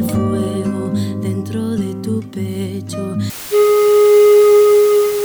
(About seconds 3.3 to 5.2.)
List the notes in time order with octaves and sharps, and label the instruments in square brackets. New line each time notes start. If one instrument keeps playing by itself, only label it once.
[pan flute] G#4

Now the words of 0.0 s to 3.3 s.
fuego dentro de tu pecho.